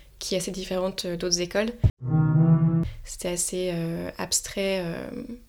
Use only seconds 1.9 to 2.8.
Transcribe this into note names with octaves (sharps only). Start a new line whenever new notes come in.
C#2 B2 D#3
E3